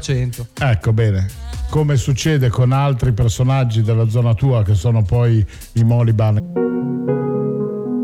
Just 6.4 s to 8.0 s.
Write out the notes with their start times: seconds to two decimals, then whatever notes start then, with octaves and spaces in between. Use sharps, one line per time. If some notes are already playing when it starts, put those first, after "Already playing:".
Already playing: F3
6.56 B3 F#4 A#4
6.82 C#3
7.08 C#3 G#4 B4
7.34 G#3
7.60 G#3
7.85 B3